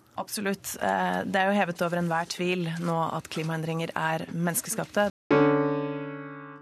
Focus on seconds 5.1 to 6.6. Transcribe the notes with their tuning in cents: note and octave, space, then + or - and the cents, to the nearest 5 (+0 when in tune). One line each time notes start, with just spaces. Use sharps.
D3 +0 C#4 +0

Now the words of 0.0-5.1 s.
Absolutt. Eh, det er jo hevet over enhver tvil nå at klimaendringer er menneskeskapte.